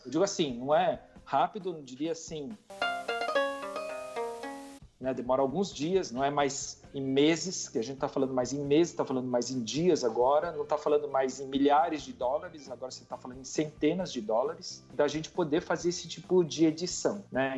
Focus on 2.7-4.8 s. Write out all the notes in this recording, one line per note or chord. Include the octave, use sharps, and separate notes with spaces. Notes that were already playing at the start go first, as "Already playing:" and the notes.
Already playing: G3
C3 F5
A#3 F5
F5
D#5
C#4 C#5
G3
D#5
C3
A#3
C#4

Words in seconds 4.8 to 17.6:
né, demora alguns dias, não é mais em meses, que a gente está falando mais em meses, está falando mais em dias agora, não está falando mais em milhares de dólares, agora você está falando em centenas de dólares, da gente poder fazer esse tipo de edição. Né?